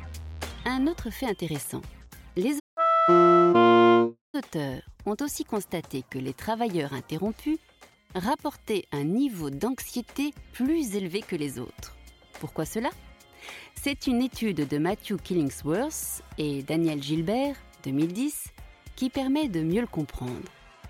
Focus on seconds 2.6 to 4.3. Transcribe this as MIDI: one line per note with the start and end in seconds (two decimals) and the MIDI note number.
2.79 3.48 76
3.08 3.50 53
3.54 4.04 46
3.54 4.01 65